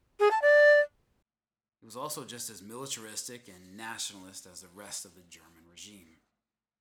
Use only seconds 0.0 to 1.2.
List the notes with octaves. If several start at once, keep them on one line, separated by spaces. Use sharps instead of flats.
G#4
A5
D5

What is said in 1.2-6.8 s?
He was also just as militaristic and nationalist as the rest of the German regime.